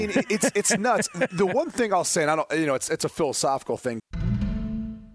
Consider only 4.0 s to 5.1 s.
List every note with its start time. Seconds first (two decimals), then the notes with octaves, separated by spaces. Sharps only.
4.13 E3
4.20 B2
4.27 G#3
4.34 D3
4.41 A3